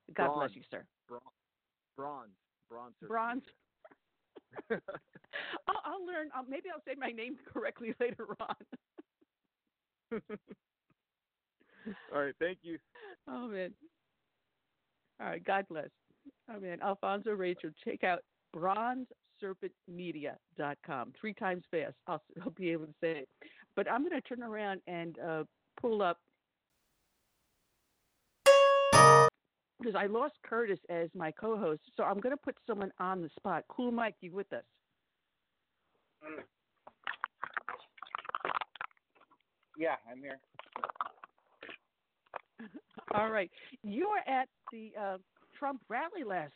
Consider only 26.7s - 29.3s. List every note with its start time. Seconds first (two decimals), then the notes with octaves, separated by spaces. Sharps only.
28.46 C#5
28.93 C#3 A#4 D5 D#5